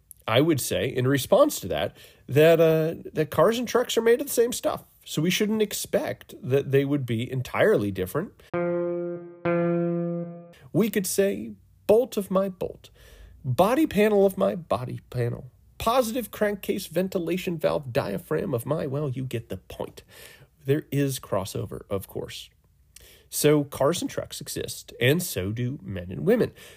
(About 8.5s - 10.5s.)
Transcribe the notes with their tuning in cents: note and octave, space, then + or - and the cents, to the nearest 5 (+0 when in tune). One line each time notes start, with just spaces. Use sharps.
F3 -10
F3 -35